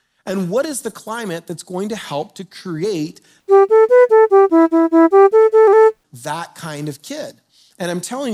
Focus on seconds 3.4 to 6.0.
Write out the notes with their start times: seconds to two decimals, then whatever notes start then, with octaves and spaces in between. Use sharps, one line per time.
3.49 G4
3.70 A4
3.90 B4
4.10 A4
4.31 G4
4.51 E4
4.72 E4
4.92 E4
5.12 G4
5.32 A4
5.52 A4
5.67 G4
5.73 A4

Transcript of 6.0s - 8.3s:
that kind of kid? And I'm telling